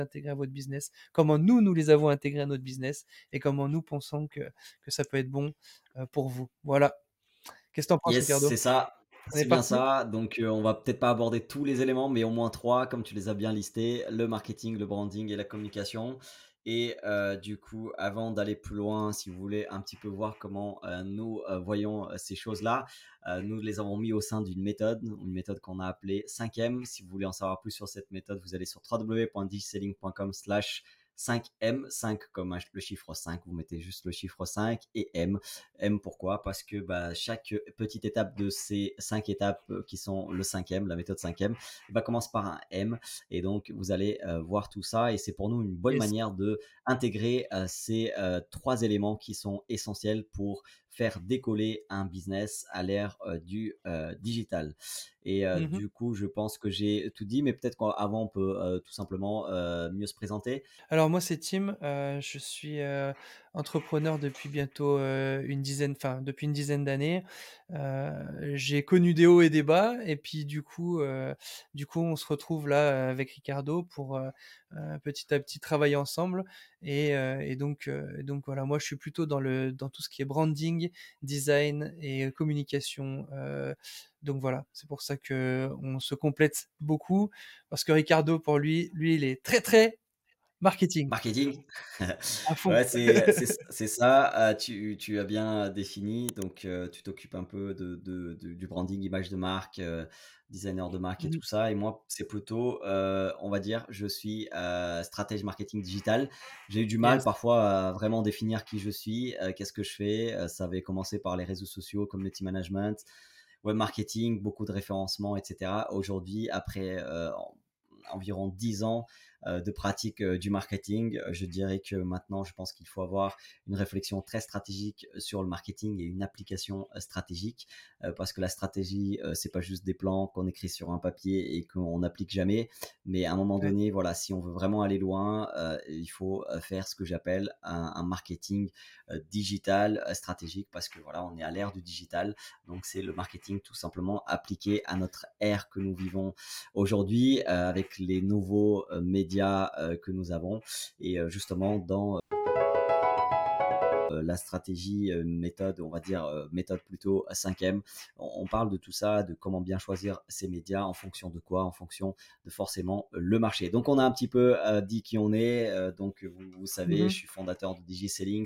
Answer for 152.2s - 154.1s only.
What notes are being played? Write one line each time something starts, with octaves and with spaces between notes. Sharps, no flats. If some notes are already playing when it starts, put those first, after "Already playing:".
G#4
B4
E5
G#4 C#5
B4 E5
E5 G#5
F#5 B5
F#5 B5
E5 G#5
E5 G#5
C#5 F#5
C#5 F#5
B4 E5
G#4 C#5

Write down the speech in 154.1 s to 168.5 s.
euh, la stratégie méthode, on va dire méthode plutôt 5M, on, parle de tout ça, de comment bien choisir ces médias, en fonction de quoi, en fonction de forcément le marché. Donc, on a un petit peu dit qui on est. donc, vous, savez, mhm. je suis fondateur de DigiSelling.